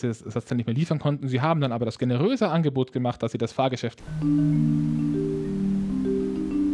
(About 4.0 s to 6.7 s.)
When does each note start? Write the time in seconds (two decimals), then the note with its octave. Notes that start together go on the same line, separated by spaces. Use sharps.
4.07 D#3
4.22 D4
4.38 D#3
4.53 A#3
4.68 D4
4.83 A#3
4.99 D4
5.14 G4
5.29 G4
5.45 G3
5.60 G3
5.74 G3
5.90 C4
6.05 G4
6.20 D#4
6.36 D#4
6.51 D4